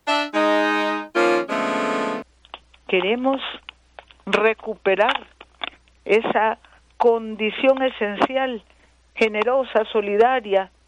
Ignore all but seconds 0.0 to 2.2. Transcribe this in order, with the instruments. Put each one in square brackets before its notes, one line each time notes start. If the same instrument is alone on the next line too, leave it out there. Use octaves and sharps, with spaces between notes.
[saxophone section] D4 E5
G#3 D#4
D#3 F3 A#3 C#4 F4
D3 F3 G#3 A3 B3 C#4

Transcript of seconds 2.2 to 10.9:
queremos recuperar esa condición esencial, generosa, solidaria,